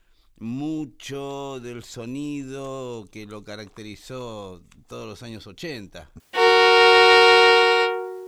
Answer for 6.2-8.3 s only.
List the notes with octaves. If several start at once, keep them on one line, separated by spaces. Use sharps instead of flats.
F#4 A#4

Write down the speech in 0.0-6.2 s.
mucho del sonido que lo caracterizó todos los años 80